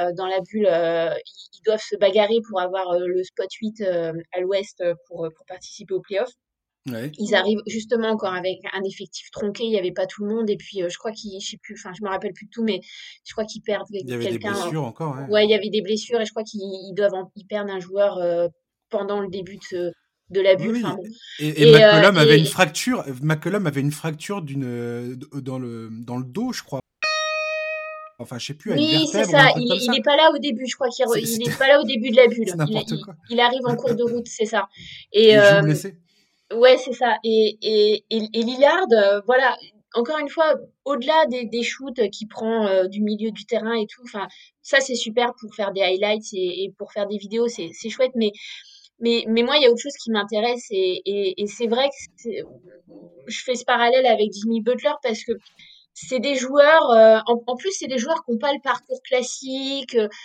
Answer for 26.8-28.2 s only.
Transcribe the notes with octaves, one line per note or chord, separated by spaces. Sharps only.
D#5